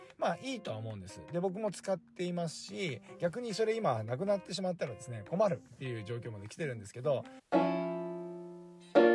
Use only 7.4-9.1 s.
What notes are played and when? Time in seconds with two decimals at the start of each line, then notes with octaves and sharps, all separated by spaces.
7.52 F3 C#4 E4
8.95 A#3 D4 F4 C#5